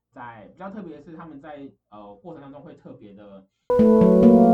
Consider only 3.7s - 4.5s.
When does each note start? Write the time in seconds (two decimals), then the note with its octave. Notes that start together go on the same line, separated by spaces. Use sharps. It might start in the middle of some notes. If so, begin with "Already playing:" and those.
Already playing: B4
3.79 A3
4.01 F#3
4.23 A#3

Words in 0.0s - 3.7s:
在比较特别的是他们在呃过程当中会特别的